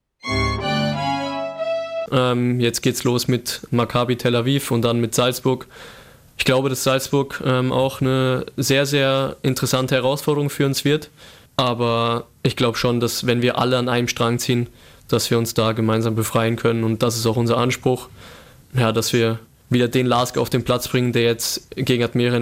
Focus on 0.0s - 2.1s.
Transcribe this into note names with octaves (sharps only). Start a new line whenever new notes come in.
C#2 G#2 C3 C#6 C7
G1 D2 D5 G5 F#6
C#4 F5 G#5 B5
E5
E5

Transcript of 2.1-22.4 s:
Ähm, jetzt es los mit Maccabi Tel Aviv und dann mit Salzburg. Ich glaube, dass Salzburg ähm, auch eine sehr, sehr interessante Herausforderung für uns wird. Aber ich glaube schon, dass wenn wir alle an einem Strang ziehen, dass wir uns da gemeinsam befreien können. Und das ist auch unser Anspruch. Ja, dass wir wieder den Lask auf den Platz bringen, der jetzt gegen Admira in